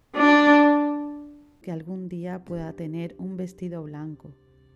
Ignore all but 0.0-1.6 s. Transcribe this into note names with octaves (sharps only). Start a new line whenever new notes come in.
D4